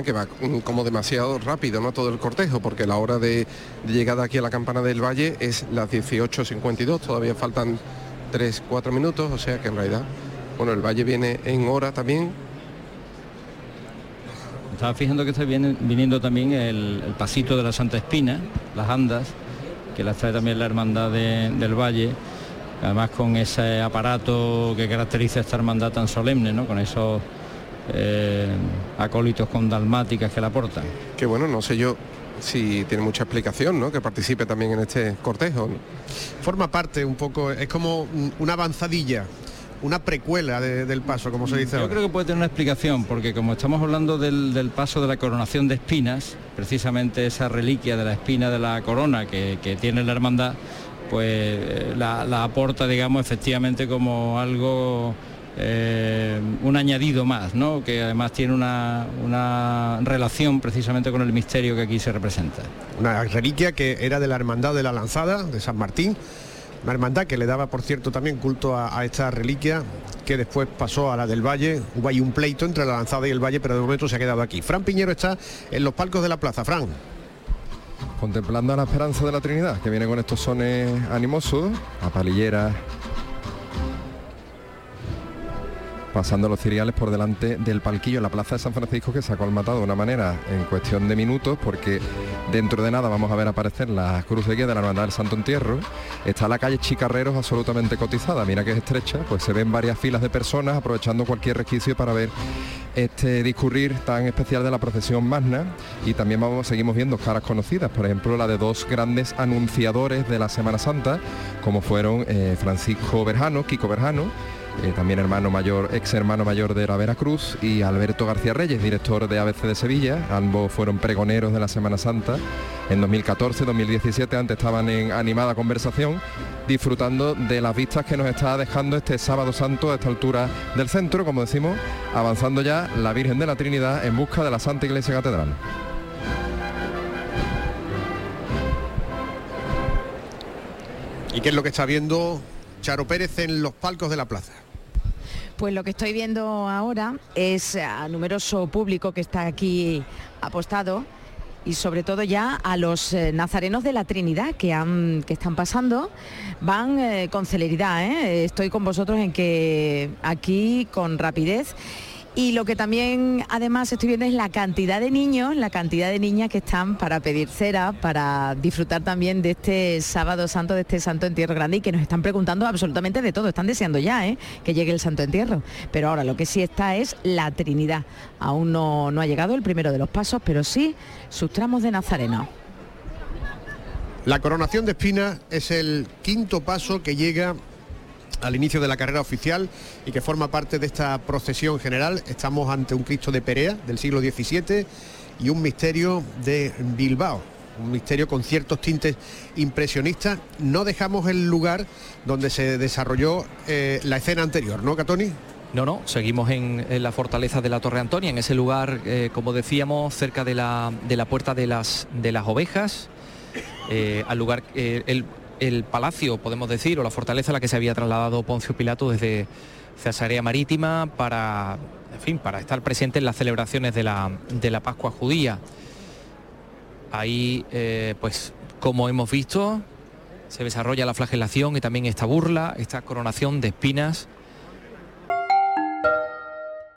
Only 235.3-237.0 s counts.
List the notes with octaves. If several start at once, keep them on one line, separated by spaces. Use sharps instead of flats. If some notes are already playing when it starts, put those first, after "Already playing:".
Already playing: G4 F5
G5
D#4
B4 D#5